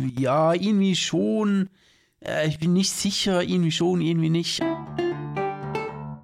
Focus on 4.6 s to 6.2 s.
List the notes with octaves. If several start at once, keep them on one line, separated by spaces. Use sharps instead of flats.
D2 E4
D2
F4
D3
G3 G4
D2
A4
D2